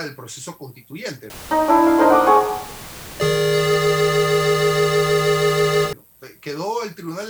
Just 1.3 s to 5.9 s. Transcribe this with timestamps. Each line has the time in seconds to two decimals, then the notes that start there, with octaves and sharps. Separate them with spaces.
1.51 D#4
1.68 D4 E4
1.86 F5
1.98 D4 D#4 A#4 C5
2.10 F#5 D6 D#6
2.26 G#4 F#5 C#6
3.20 D#3 G#4 D5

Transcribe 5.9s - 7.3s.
¿no? Quedó el Tribunal